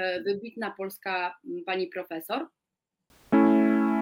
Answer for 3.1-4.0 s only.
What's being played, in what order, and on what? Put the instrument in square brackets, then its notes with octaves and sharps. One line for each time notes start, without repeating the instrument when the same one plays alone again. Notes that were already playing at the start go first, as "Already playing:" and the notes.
[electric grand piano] A3 C#4 E4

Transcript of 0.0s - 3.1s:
e, wybitna polska pani profesor,